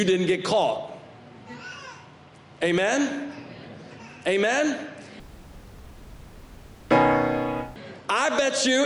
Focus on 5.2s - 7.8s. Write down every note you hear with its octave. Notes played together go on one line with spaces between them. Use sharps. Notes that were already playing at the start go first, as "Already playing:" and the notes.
B2 D#3 B3 C#4 G#5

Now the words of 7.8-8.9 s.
I bet you